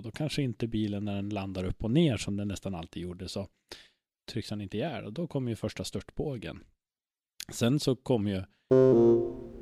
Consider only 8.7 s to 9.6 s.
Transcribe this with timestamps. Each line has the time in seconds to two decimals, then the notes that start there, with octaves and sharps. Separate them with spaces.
8.71 C3
8.93 A#2